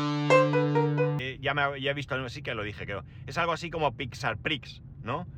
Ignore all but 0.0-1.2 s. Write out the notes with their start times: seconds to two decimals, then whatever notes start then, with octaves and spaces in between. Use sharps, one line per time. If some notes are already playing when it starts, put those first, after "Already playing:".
Already playing: D3
0.30 C5
0.53 B4
0.75 A#4
0.98 B4